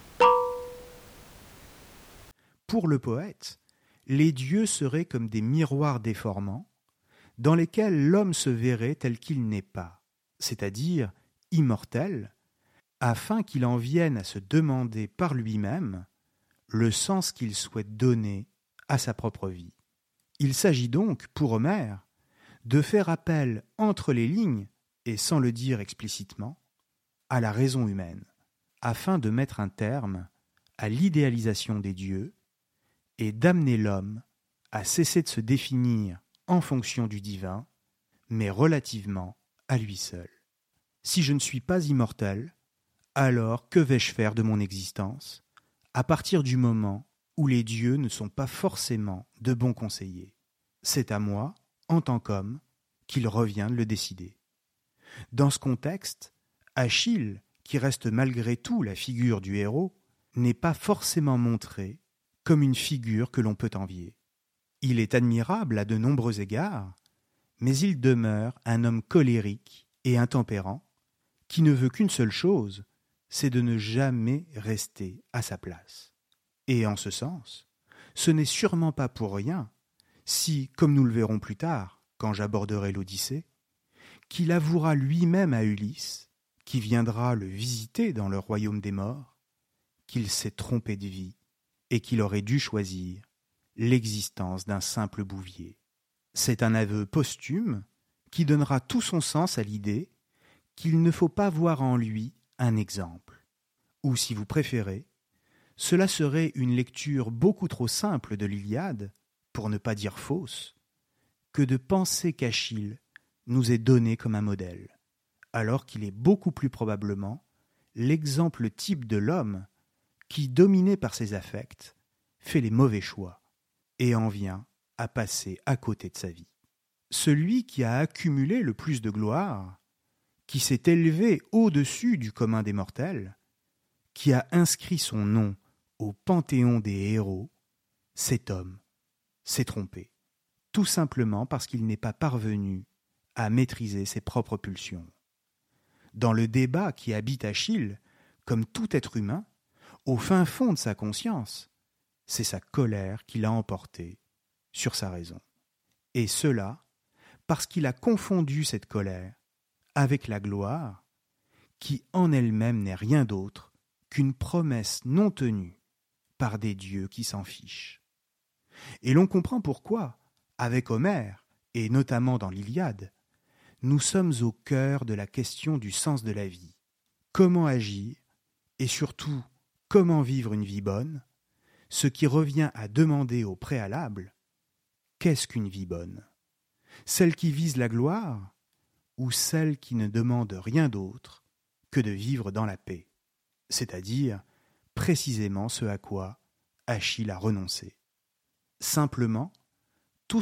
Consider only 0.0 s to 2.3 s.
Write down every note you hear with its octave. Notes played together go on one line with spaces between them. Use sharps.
B4 A#5 B5 D6